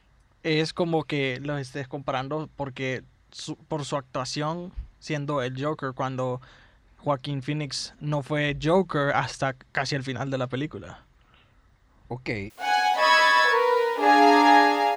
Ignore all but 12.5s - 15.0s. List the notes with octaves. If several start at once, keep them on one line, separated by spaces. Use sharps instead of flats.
F#5 G#5
D#5 B5 C#6 E6 G#6 A6
A#4 B4
D4 G#4 F5 G#5 A#5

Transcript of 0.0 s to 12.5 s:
es como que los estés comparando porque su- por su actuación siendo el Joker cuando Joaquín Phoenix no fue Joker hasta casi el final de la película. Ok,